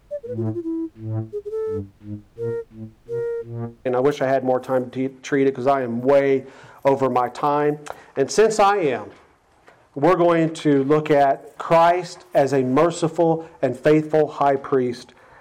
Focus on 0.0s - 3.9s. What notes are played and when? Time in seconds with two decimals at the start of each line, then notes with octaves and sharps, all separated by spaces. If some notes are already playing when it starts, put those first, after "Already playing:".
0.11 D5
0.23 A#4
0.28 A2 B4
0.37 F4
0.45 E4
0.54 F4
0.64 E4
0.98 A2
1.33 G#4
1.45 G#4
1.51 A4
1.69 G2
2.03 G#2
2.38 A#2 A#4
2.73 A2
3.08 B2 A#4
3.43 A#2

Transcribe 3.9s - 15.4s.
And I wish I had more time to treat it because I am way over my time. And since I am, we're going to look at Christ as a merciful and faithful high priest